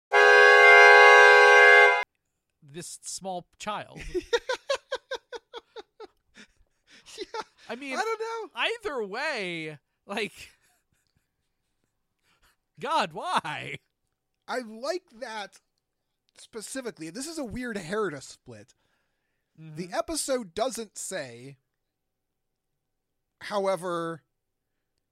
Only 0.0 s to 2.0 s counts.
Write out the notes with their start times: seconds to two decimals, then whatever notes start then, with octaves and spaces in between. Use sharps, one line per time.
0.13 G#4 B4 C#5 F5 G5 G#5